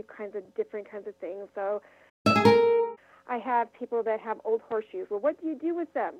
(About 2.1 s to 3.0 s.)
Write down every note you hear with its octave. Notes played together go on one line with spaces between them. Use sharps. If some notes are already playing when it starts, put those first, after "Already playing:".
E5
G#4
A#4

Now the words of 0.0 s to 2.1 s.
do kinds of different kinds of things. So